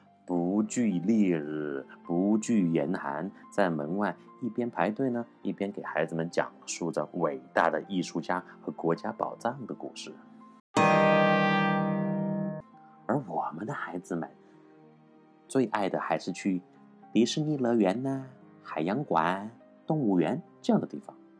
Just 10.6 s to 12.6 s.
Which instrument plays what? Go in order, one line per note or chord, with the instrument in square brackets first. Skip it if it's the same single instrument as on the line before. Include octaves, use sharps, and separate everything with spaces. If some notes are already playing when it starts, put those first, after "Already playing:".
[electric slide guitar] G2 E3 D4 [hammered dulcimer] D#3 [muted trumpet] G4 [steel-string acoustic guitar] D#5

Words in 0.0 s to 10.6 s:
不惧烈日，不惧严寒，在门外一边排队呢，一边给孩子们讲述着伟大的艺术家和国家宝藏的故事。